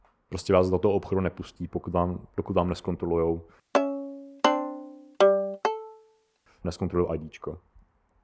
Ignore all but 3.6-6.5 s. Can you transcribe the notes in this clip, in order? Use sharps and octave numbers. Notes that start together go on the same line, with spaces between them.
C#4 E5
C4 D4
G3
A4